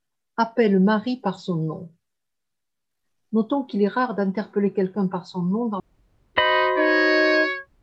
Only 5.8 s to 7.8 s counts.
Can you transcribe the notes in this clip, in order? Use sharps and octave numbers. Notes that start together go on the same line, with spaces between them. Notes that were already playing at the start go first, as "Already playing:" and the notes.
D#4 F#4 C5 D#5 B5
D#4 C#5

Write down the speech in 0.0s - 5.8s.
appelle Marie par son nom. Notons qu'il est rare d'interpeller quelqu'un par son nom dans